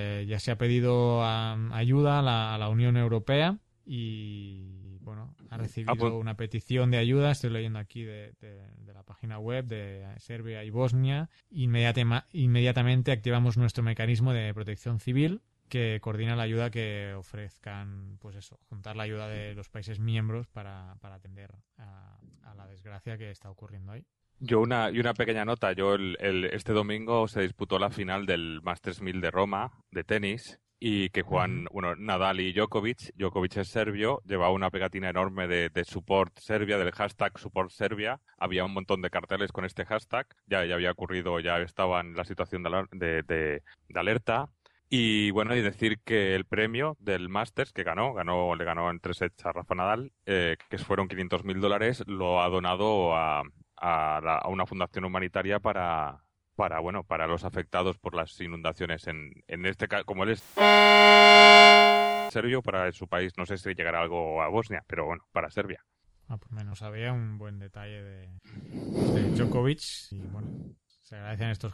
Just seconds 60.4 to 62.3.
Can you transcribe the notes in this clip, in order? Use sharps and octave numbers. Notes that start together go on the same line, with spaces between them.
G#3 F5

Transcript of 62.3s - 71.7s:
serbio para su país no sé si llegará algo a Bosnia pero bueno para Serbia. Ah, pues menos había un buen detalle de, de Djokovic y bueno se agradecen estos